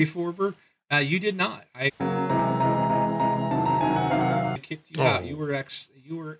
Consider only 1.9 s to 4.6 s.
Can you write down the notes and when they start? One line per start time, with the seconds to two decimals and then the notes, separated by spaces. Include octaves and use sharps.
2.00 C#3 F#3 A#3
2.30 C3 E3 G#3 A#5
2.60 C3 E3 G#3 A#5
2.74 A#5
2.90 C3 E3 G#3 A#5
3.20 C3 E3 G#3 A#5
3.51 C3 D#3 F#3 A5
3.66 A#5
3.81 C3 D#3 F#3 G#5
3.96 F#5
4.10 C3 D#3 F#3 F5
4.21 F#5
4.31 F5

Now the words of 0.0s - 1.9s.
before, uh, you did not. I